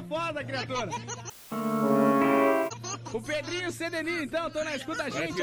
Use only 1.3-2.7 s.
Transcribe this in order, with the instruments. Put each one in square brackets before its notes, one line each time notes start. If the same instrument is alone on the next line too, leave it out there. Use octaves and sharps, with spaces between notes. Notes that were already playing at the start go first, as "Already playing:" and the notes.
[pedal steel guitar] D3 A3 A#3
[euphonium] C#3
[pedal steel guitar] E4 F4 G4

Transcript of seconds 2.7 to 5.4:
O Pedrinho e o Cedenir, então, tô na escuta a Parece gente